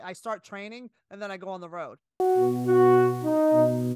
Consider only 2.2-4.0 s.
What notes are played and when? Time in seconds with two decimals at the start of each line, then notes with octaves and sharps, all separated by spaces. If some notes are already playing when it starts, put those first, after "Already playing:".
Already playing: F#4
2.38 B2
2.66 F#4
3.24 D#4
3.53 B2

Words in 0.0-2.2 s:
I start training and then i go on the road